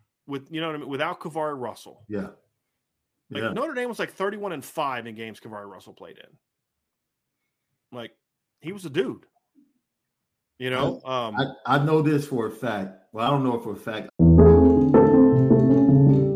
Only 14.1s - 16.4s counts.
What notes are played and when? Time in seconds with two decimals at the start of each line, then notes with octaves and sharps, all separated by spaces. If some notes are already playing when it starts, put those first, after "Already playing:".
14.19 E2
14.38 A3 G#4
14.57 C4
14.76 D3
14.94 A3 A4
15.13 C4
15.32 C3
15.50 A3
15.69 C#4
15.88 C#3
16.06 G3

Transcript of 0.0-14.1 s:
with you know what I mean, without KeiVarae Russell. Yeah. Like yeah. Notre Dame was like 31 and 5 in games KeiVarae Russell played in. Like he was a dude. You know, um I, I know this for a fact. Well, I don't know for a fact.